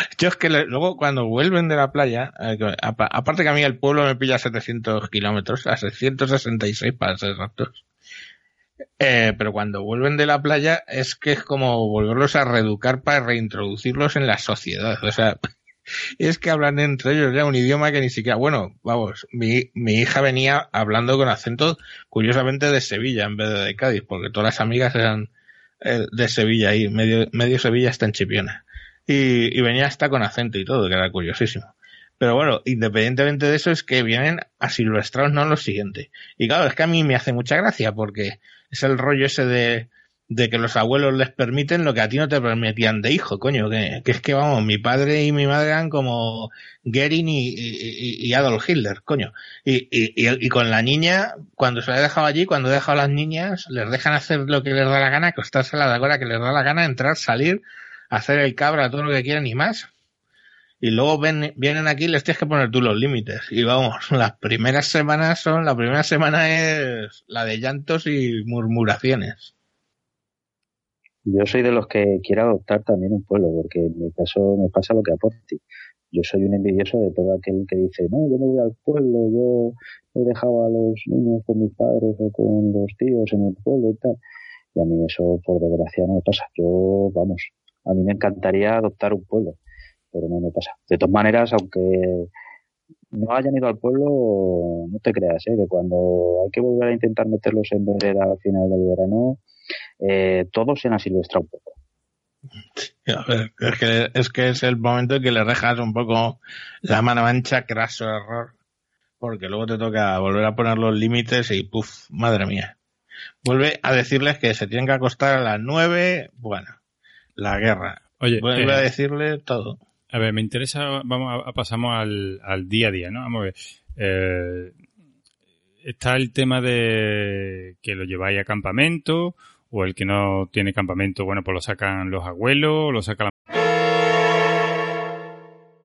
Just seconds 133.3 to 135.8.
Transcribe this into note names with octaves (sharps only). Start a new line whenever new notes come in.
E3 E4 F4 A4 A#4 C#5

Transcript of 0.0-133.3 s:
yo es que luego cuando vuelven de la playa, eh, aparte que a mí el pueblo me pilla 700 kilómetros, a 666 para ser exactos. Eh, pero cuando vuelven de la playa es que es como volverlos a reeducar para reintroducirlos en la sociedad. O sea, es que hablan entre ellos ya un idioma que ni siquiera, bueno, vamos, mi, mi hija venía hablando con acento curiosamente de Sevilla en vez de de Cádiz, porque todas las amigas eran eh, de Sevilla y medio, medio Sevilla está en Chipiona. Y, y venía hasta con acento y todo, que era curiosísimo. Pero bueno, independientemente de eso, es que vienen a silvestrados, no lo siguiente. Y claro, es que a mí me hace mucha gracia porque es el rollo ese de, de que los abuelos les permiten lo que a ti no te permitían de hijo, coño, que, que es que vamos, mi padre y mi madre eran como Goering y, y, y, Adolf Hitler, coño. Y, y, con la niña, cuando se la he dejado allí, cuando he dejado a las niñas, les dejan hacer lo que les da la gana, acostarse a la hora que les da la gana, entrar, salir, hacer el cabra, todo lo que quieran y más. Y luego ven, vienen aquí y les tienes que poner tú los límites. Y vamos, las primeras semanas son, la primera semana es la de llantos y murmuraciones. Yo soy de los que quiero adoptar también un pueblo, porque en mi caso me pasa lo que aporte. Yo soy un envidioso de todo aquel que dice, no, yo me voy al pueblo, yo he dejado a los niños con mis padres o con los tíos en el pueblo y tal. Y a mí eso, por desgracia, no me pasa. Yo, vamos, a mí me encantaría adoptar un pueblo, pero no me pasa. De todas maneras, aunque no hayan ido al pueblo, no te creas, ¿eh? que cuando hay que volver a intentar meterlos en vereda al final del verano, eh, todo se asilvestrado un poco. es, que, es que es el momento en que le dejas un poco la mano ancha, craso error, porque luego te toca volver a poner los límites y puff, madre mía. Vuelve a decirles que se tienen que acostar a las nueve, bueno, la guerra. Oye, vuelve a eh, decirle todo. A ver, me interesa, vamos a, pasamos al, al, día a día, ¿no? Vamos a ver. Eh, está el tema de que lo lleváis a campamento o el que no tiene campamento, bueno, pues lo sacan los abuelos, lo saca la